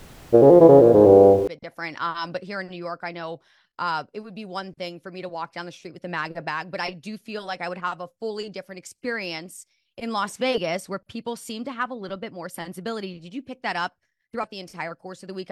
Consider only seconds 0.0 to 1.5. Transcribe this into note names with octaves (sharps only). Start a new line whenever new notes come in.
A#2
C#3
F3
E3
C#3
A#2
G#2
G2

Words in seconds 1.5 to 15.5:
bit different. Um, but here in New York, I know uh, it would be one thing for me to walk down the street with a MAGA bag, but I do feel like I would have a fully different experience in Las Vegas where people seem to have a little bit more sensibility. Did you pick that up throughout the entire course of the week?